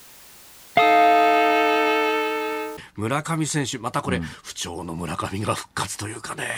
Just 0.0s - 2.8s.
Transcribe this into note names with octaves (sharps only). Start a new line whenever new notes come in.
D#4 A4 F5 D#6